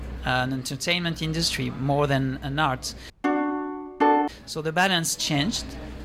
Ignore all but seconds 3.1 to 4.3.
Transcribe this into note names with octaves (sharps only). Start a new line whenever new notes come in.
D4 F#4
D4 F#4 A4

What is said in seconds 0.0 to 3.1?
an entertainment industry more than an art.